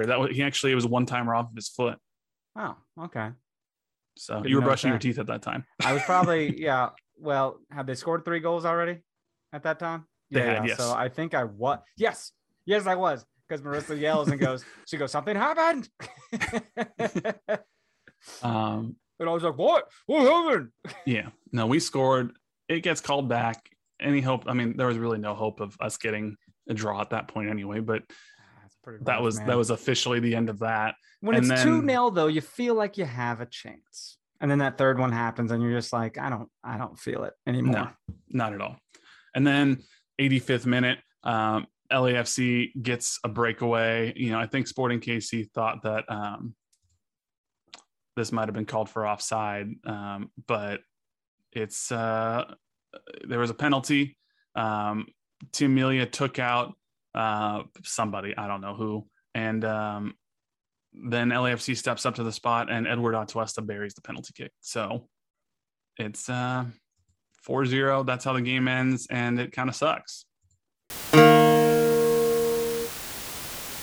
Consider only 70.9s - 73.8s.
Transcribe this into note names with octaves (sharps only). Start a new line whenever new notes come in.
D#3 A#3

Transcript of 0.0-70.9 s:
That was he actually it was one timer off of his foot. oh, okay. So Didn't you were brushing your teeth at that time. I was probably yeah. Well, have they scored three goals already at that time? They yeah, had, yeah. yes. So I think I was. Yes, yes, I was. Because Marissa yells and goes, she goes, something happened. um, and I was like, what? What happened? Yeah, no, we scored. It gets called back. Any hope? I mean, there was really no hope of us getting a draw at that point anyway. But That's pretty. that was man. that was officially the end of that. when and it's two 0 though. You feel like you have a chance, and then that third one happens, and you're just like, I don't, I don't feel it anymore. No, not at all. And then 85th minute, um, LAFC gets a breakaway. You know, I think Sporting KC thought that um, this might have been called for offside, um, but it's uh, there was a penalty. Um, Tim Melia took out uh, somebody, I don't know who, and um, then LAFC steps up to the spot, and Eduard Atuesta buries the penalty kick. So it's uh, 4-0 that's how the game ends and it kind of sucks